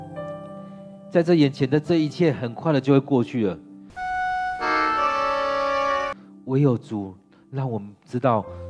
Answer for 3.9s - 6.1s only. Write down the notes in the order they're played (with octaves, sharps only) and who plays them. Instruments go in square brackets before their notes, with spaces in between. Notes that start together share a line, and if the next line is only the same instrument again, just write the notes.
[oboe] F#5
[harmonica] A#3 D#4 F#4 [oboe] A4
[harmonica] C#4 D5
[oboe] F#4